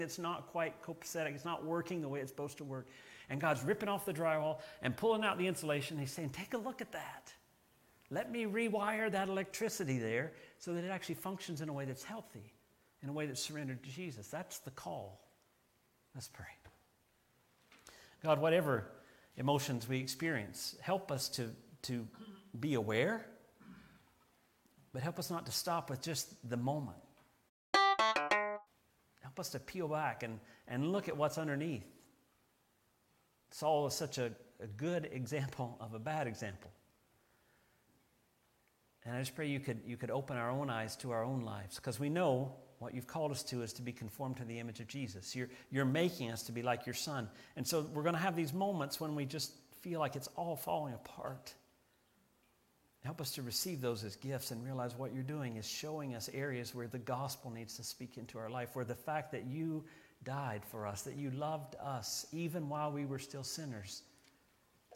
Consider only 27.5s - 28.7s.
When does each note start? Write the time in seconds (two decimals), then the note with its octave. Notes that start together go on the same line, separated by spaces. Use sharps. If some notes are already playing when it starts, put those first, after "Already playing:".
27.74 G4
27.99 A3
28.16 D3
28.31 G#3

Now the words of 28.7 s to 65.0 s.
Help us to peel back and, and look at what's underneath. Saul is such a, a good example of a bad example. And I just pray you could, you could open our own eyes to our own lives because we know what you've called us to is to be conformed to the image of Jesus. You're, you're making us to be like your son. And so we're going to have these moments when we just feel like it's all falling apart. Help us to receive those as gifts and realize what you're doing is showing us areas where the gospel needs to speak into our life, where the fact that you died for us, that you loved us even while we were still sinners,